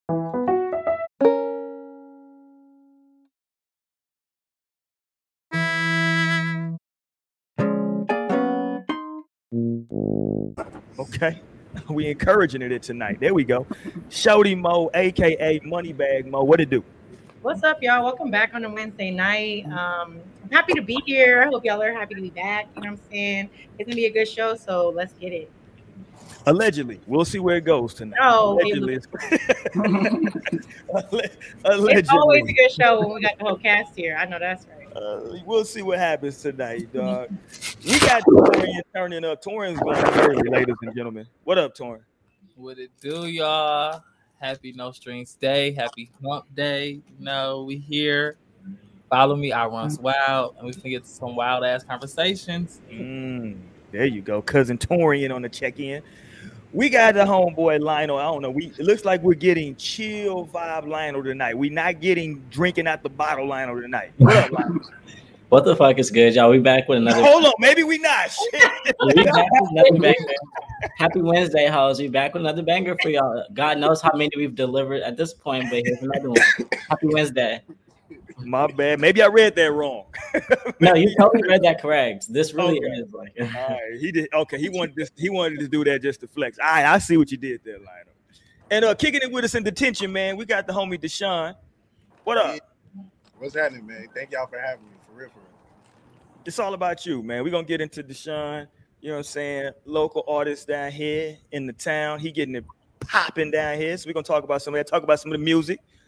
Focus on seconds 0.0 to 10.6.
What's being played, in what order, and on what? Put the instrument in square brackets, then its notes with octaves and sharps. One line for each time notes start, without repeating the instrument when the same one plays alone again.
[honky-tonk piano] E3
B3
F#4
E5
E5
[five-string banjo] C#4 A#4
[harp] E3 [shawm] E4
[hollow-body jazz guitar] D3 F3 G#3 C#4
A#3 G#4 D5 G#5
F#3 A#3 B3 C#4
D#4 C6
[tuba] A#2
G#1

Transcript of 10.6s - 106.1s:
Okay. We encouraging it tonight. There we go. Shody Mo, aka Moneybag Mo. What it do? What's up, y'all? Welcome back on a Wednesday night. Um, I'm happy to be here. I hope y'all are happy to be back. You know what I'm saying? It's gonna be a good show, so let's get it. Allegedly. We'll see where it goes tonight. No, Allegedly. Alle- It's always a Allegedly. good show when we got the whole cast here. I know that's right. Uh, we'll see what happens tonight, dog. We got Torian turning up. Torian's going early, ladies and gentlemen. What up, Torian? What it do, y'all? Happy No Strings Day. Happy Hump Day. You know, we here. Follow me, I runs wild, and we can get some wild ass conversations. Mm, there you go, cousin Torian on the check-in. We got the homeboy Lionel. I don't know. We it looks like we're getting chill vibe Lionel tonight. We're not getting drinking out the bottle Lionel tonight. What up, Lionel? What the fuck is good, y'all? We back with another. Hold on, maybe we not. Shit. we back with another banger. Happy Wednesday, hoes. We back with another banger for y'all. God knows how many we've delivered at this point, but here's another one. Happy Wednesday. My bad. Maybe I read that wrong. No, you totally read that correct. This really Okay. is like. All right, he did. Okay, he wanted this. He wanted to do that just to flex. All right, I see what you did there, Lionel. And uh, kicking it with us in detention, man. We got the homie Deshaun. What up? What's happening, man? Thank y'all for having me. For real, for real. It's all about you, man. We're gonna get into Deshaun. You know what I'm saying? Local artist down here in the town. He getting it popping down here. So we're gonna talk about some of that, talk about some of the music.